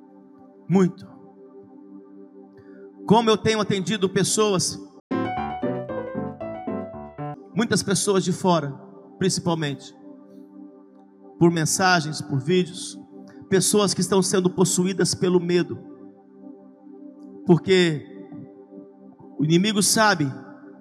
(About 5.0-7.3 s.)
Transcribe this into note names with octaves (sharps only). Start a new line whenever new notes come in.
A2 F#3 C4
F#5
D2 G5
F#5
C3 F#3 B3 D5
D5
A1 C5
B4
C5
G2 D3 A3 C4
A1 E5
F#5
G2 F#3 A3 C4 E5
D2
D3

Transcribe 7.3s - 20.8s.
muitas pessoas de fora, principalmente, por mensagens, por vídeos, pessoas que estão sendo possuídas pelo medo, porque o inimigo sabe